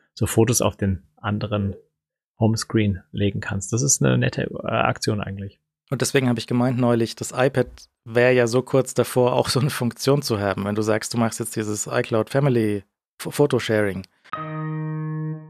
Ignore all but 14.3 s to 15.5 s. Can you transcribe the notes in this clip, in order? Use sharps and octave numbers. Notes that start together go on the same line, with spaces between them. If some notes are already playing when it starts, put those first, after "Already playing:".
D#3 D#5 D#6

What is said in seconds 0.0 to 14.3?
so Fotos auf den anderen Homescreen legen kannst. Das ist eine nette äh, Aktion eigentlich. Und deswegen habe ich gemeint neulich, das iPad wäre ja so kurz davor, auch so eine Funktion zu haben. Wenn du sagst, du machst jetzt dieses iCloud Family Photosharing,